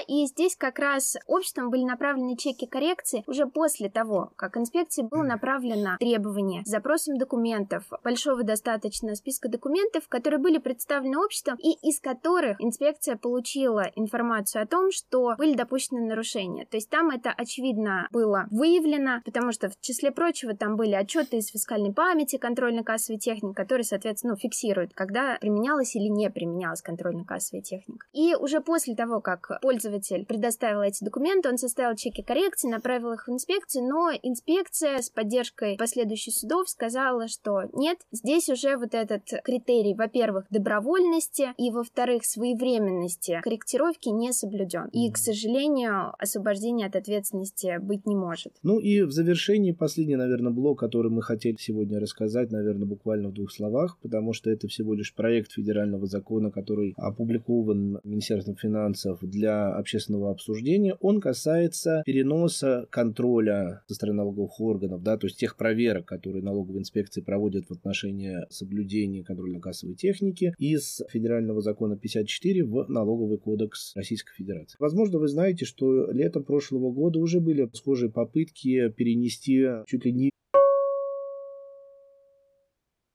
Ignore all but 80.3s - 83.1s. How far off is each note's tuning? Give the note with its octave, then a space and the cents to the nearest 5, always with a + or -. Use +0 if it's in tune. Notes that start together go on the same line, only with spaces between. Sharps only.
C#5 +0 C#6 +0